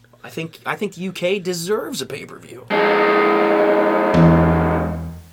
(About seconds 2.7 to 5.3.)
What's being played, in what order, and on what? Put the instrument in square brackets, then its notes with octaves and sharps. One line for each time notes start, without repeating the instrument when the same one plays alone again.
[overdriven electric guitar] F2 G#3
[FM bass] E2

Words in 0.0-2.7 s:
I think I think the UK deserves a pay per view.